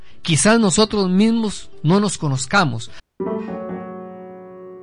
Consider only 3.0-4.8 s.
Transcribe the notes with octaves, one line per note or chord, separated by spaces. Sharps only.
G3
A3
F#3
F#3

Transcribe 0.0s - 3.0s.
Quizás nosotros mismos no nos conozcamos,